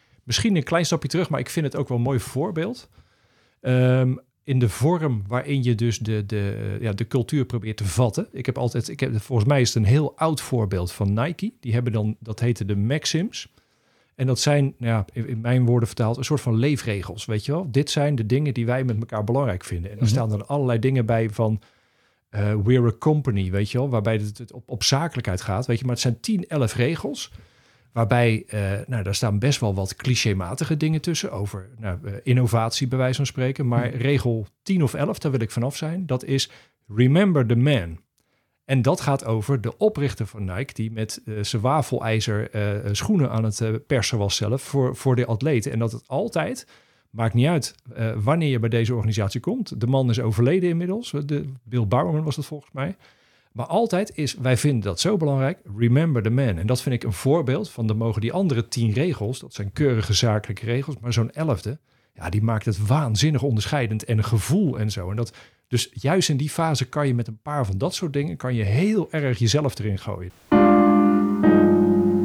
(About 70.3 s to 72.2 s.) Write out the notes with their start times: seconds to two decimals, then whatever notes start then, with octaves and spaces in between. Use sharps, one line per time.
70.52 G#2 G3 D4 F4
71.43 G2 F3 G#3 D#4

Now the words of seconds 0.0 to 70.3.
Misschien een klein stapje terug, maar ik vind het ook wel een mooi voorbeeld. Um, in de vorm waarin je dus de, de, ja, de cultuur probeert te vatten. Ik heb altijd, ik heb, volgens mij is het een heel oud voorbeeld van Nike. Die hebben dan, dat heette de Maxims. En dat zijn, nou ja, in mijn woorden vertaald, een soort van leefregels. Weet je wel, dit zijn de dingen die wij met elkaar belangrijk vinden. En dan mhm. staan er allerlei dingen bij van. Uh, we're a company, weet je wel, waarbij het op, op zakelijkheid gaat, weet je, maar het zijn 10, 11 regels. Waarbij, uh, nou, daar staan best wel wat clichématige dingen tussen over nou, uh, innovatie, bij wijze van spreken. Maar mhm. regel 10 of 11, daar wil ik vanaf zijn, dat is remember the man. En dat gaat over de oprichter van Nike, die met uh, zijn wafelijzer uh, schoenen aan het persen was zelf voor, voor de atleten. En dat het altijd, maakt niet uit wanneer je bij deze organisatie komt. De man is overleden inmiddels, de, Bill Bowerman was dat volgens mij. Maar altijd is, wij vinden dat zo belangrijk, remember the man. En dat vind ik een voorbeeld van, de mogen die andere tien regels, dat zijn keurige zakelijke regels, maar zo'n elfde, ja, die maakt het waanzinnig onderscheidend en gevoel en zo. En dat dus juist in die fase kan je met een paar van dat soort dingen... kan je heel erg jezelf erin gooien.